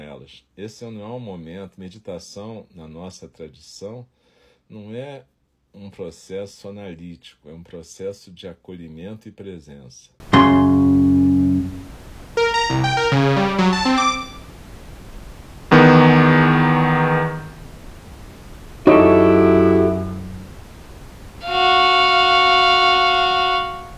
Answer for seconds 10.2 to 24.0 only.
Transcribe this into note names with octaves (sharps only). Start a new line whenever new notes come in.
F#2 C#3 C6
A#4
A#5
C2
G5
A#4
C#3
G3
F#3
A5
C4
D6
E2 D#3 B3
F#2 D#4 E4 F#4 G4 A4 C#5 D#5
F#4 F5